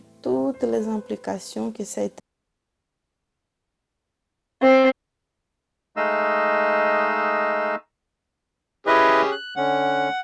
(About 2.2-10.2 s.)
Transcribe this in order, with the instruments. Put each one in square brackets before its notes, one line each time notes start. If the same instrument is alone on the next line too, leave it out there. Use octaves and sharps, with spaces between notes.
[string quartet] C4
[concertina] G#3 A3 D#4 D#5 F5 E6
[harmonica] C#4 G4 G#4 [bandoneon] E4 B4 D#5
[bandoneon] F#6
[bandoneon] D3 C#4 [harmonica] F#5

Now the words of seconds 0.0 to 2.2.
toutes les implications que cette